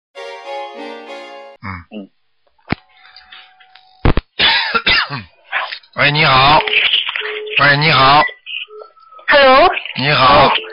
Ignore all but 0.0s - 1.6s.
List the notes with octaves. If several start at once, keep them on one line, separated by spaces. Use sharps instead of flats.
G4 A#4 C#5 F5
F4 G#4 C#5
A#3 D4 G4
F4 G#4 C#5 F5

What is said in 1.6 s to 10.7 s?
嗯。嗯。喂，你好，喂，你好，Hello，你好，